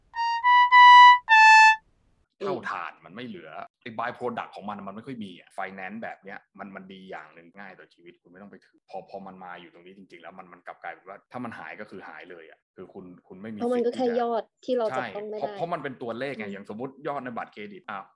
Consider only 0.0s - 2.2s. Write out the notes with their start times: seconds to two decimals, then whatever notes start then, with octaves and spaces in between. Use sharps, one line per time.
0.16 A#5
0.44 B5
0.72 B5
1.30 A5